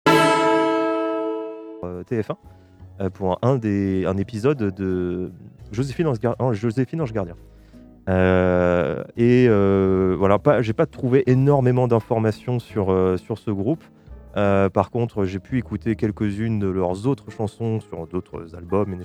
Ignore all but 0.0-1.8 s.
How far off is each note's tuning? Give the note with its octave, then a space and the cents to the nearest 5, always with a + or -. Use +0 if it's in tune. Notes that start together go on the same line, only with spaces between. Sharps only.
E4 -20 A4 +0